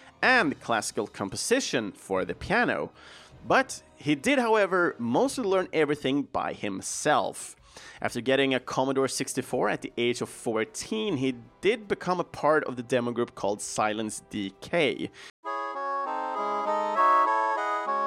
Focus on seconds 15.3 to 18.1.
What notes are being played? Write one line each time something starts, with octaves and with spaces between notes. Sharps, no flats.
E4 G#4 C#5
C#4 F#4 C#5
C4 D#4 A4 C5
G#3 C#4 E4 G#4
G#3 D#4 A4 D#5
D#4 F#4 C#5 E5
E4 A4 C#5
E4 G#4 D#5 F#5
G#3 C#4 F#4 C#5